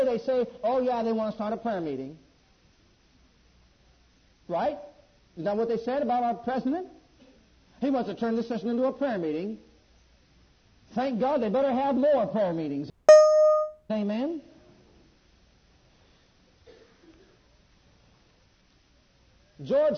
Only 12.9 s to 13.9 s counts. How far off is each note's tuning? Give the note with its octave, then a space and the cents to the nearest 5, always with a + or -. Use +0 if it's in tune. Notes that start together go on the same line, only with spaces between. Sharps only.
D#5 -20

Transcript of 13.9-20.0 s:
Amen? George